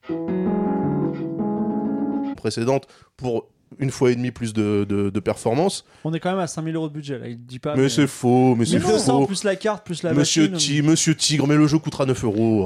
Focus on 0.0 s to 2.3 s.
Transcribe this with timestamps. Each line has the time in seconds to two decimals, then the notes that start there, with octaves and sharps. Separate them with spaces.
0.09 E3
0.28 F#3
0.46 G#3
0.65 C#4
0.83 D3
1.02 E3
1.19 E3
1.39 G#3
1.56 A3
1.70 C#4
1.85 C#4
1.97 D4
2.12 C#4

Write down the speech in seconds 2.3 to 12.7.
précédente pour une fois et demie plus de, de, de performance. On est quand même à 5000 euros de budget là. Il dit pas. mais c'est faux, mais c'est 1200 faux. plus la carte plus la Monsieur, machine. Ti- Monsieur Tigre, mais le jeu coûtera 9 euros.